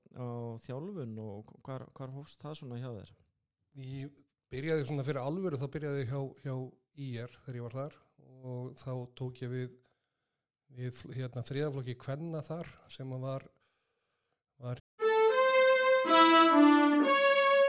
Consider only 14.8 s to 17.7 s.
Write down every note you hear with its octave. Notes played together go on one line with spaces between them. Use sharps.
A4
C5
E4
D4
C#5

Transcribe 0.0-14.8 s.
á þjálfun og hvar, hvar hófst það svona hjá þér? Ég byrjaði svona fyrir alvöru þá byrjaði ég hjá, hjá IR þegar ég var þar og þá tók ég við, við hérna, þriðaflokki Kvenna þar sem var, var